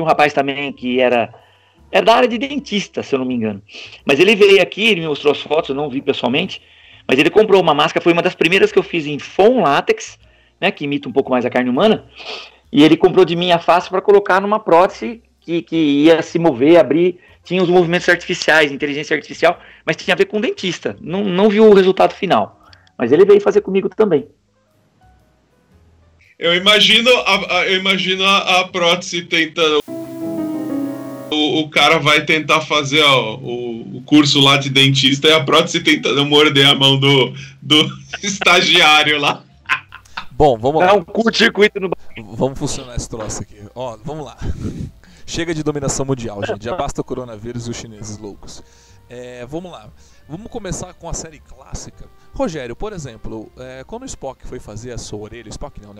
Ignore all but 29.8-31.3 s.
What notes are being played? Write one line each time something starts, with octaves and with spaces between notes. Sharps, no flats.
C3 E4
E4
E3 G#3 E4
D#4
C3 C4
C#4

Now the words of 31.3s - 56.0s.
O, o, cara vai tentar fazer ó, o, o, curso lá de dentista e a prótese tentando morder a mão do, do estagiário lá. Bom, vamos lá. É um curto-circuito no. Vamos funcionar esse troço aqui. Ó, vamos lá. Chega de dominação mundial, gente. Já basta o coronavírus e os chineses loucos. É, vamos lá. Vamos começar com a série clássica. Rogério, por exemplo, é, quando o Spock foi fazer a sua orelha, Spock não, né?